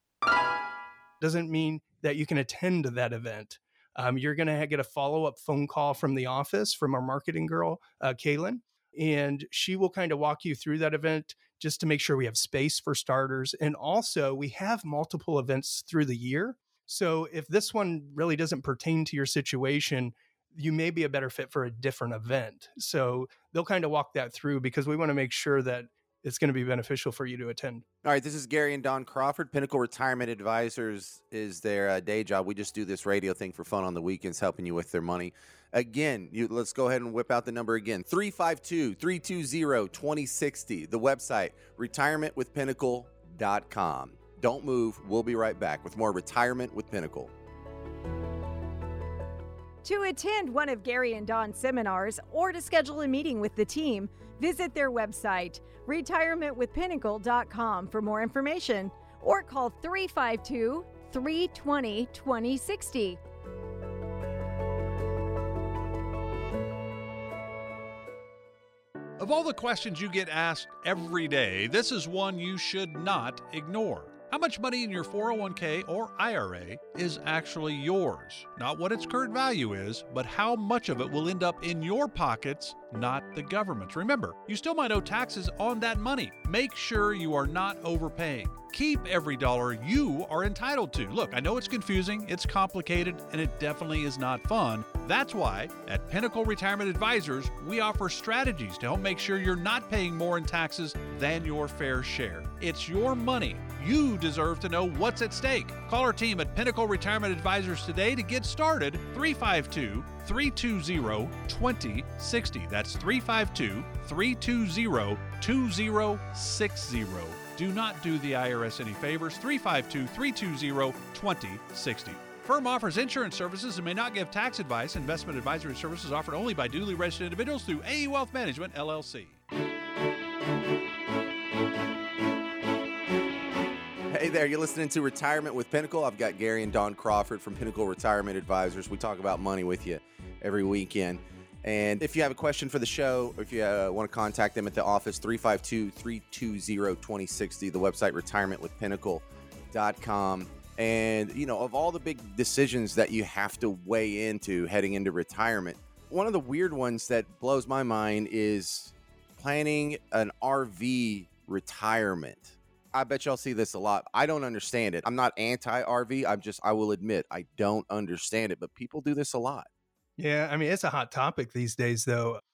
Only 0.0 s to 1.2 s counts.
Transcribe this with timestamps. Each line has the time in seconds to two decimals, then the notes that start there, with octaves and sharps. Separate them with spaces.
0.22 D6
0.27 F6
0.32 B5
0.36 G#5